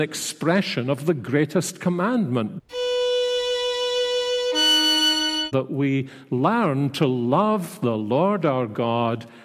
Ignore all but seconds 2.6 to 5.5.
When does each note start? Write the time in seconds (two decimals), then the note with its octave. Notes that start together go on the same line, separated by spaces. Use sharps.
2.72 B4
4.55 D#4 F#6